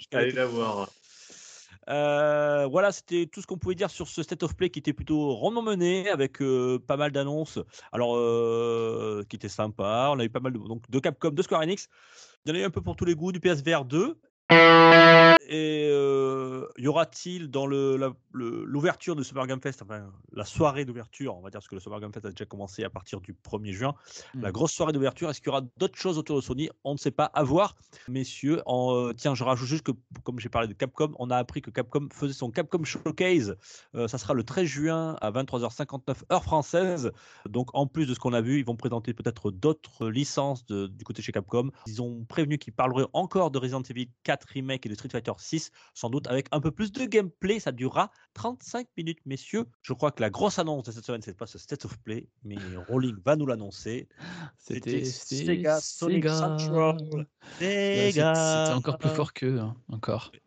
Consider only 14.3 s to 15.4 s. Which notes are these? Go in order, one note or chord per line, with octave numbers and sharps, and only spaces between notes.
E3
E4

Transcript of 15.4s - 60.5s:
Et euh, y aura-t-il dans le, la- le- l'ouverture de Summer Game Fest, enfin la soirée d'ouverture, on va dire, parce que le Summer Game Fest a déjà commencé à partir du 1er juin, Mm. la grosse soirée d'ouverture, est-ce qu'il y aura d'autres choses autour de Sony? On ne sait pas. À voir, messieurs. En, euh, tiens, je rajoute juste que, comme j'ai parlé de Capcom, on a appris que Capcom faisait son Capcom Showcase. Euh, ça sera le 13 juin à 23h59 heure française. Donc, en plus de ce qu'on a vu, ils vont présenter peut-être d'autres licences de- du côté chez Capcom. Ils ont prévenu qu'ils parleraient encore de Resident Evil 4 Remake et de Street Fighter 6, sans doute avec un peu plus de gameplay. Ça durera 35 minutes, messieurs. Je crois que la grosse annonce de cette semaine, c'est pas ce State of Play, mais Rolling va nous l'annoncer. C'était Sega Sonic Sega. Central. Sega. C'était encore plus fort qu'eux, hein, encore.